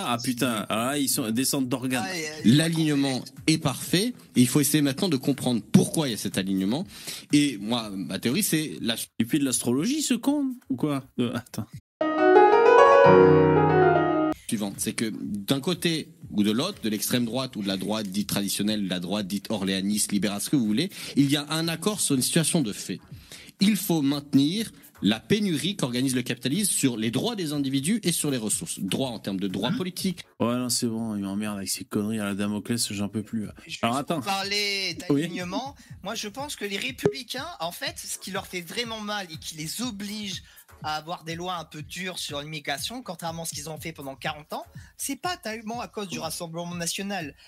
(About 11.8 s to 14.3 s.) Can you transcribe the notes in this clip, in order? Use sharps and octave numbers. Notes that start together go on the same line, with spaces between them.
D#4
F#4
G#4
A#4
B4
C#5
A#4
B4
F#2 D#3 F#3 A#4
G#4
F#4
F4
D#4